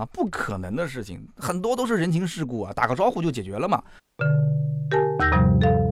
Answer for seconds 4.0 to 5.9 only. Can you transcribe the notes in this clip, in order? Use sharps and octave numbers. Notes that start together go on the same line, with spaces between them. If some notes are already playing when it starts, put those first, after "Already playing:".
B2 D3
G4 A#4 G#5 A5
D#2 E6 G6 A#6
G2 C3 F3 G3
A4 F5